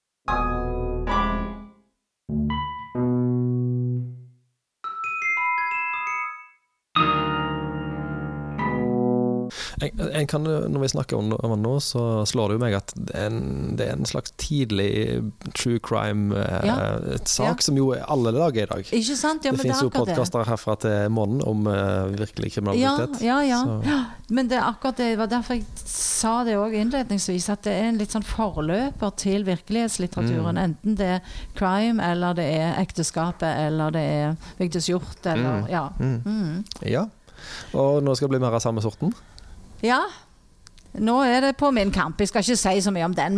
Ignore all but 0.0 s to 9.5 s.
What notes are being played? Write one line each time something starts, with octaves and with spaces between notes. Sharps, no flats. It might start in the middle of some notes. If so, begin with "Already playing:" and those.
D#1 F2 B2 G#5 D#6
A1 F2 C3 G#3 B5 D6
D2
B5
B2
E6
D#7
C7
B5
G#6
E7
D#6
C#7
D2 D#3 F#3 A#4 D#6
B2 G#3 B5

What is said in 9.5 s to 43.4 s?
En, en kan, når vi snakker om det nå, så slår det jo meg at det er en, det er en slags tidlig true crime-sak, ja. ja. som jo alle lager i dag. Ikke sant? Ja, det fins jo podkaster herfra til månen om uh, virkelig kriminalitet. Ja, ja, ja. Men det er akkurat det, det var derfor jeg sa det òg innledningsvis, at det er en litt sånn forløper til virkelighetslitteraturen. Mm. Enten det er crime, eller det er ekteskapet, eller det er Vigdis Hjorth, eller mm. Ja. Mm. mm. ja. Og nå skal det bli mer av samme sorten? Ja. Nå er det på min kamp. Jeg skal ikke si så mye om den.